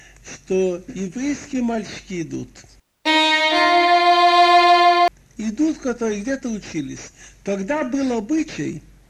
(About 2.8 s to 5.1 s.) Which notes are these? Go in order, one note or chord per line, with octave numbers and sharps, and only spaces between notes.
D#4
F4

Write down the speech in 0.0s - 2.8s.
что еврейские мальчики идут.